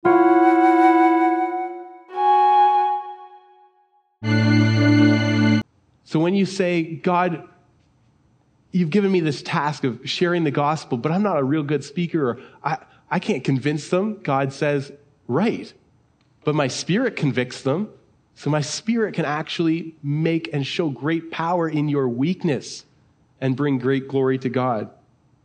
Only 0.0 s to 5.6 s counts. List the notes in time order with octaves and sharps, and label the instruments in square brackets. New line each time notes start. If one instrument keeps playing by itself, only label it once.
[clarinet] E4 [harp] F4 C#5 [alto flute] F#5
[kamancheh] F#4 G#5
[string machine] A2 D4 F#6 C7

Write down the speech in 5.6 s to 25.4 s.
So when you say, God, you've given me this task of sharing the gospel, but I'm not a real good speaker, or I, I can't convince them, God says, right. But my spirit convicts them. So my spirit can actually make and show great power in your weakness and bring great glory to God